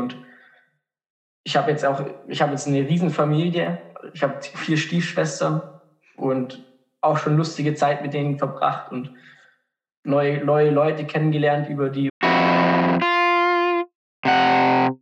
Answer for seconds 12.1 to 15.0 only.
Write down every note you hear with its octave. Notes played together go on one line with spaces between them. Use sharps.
F2 E4 F#4
F4
C3 F#5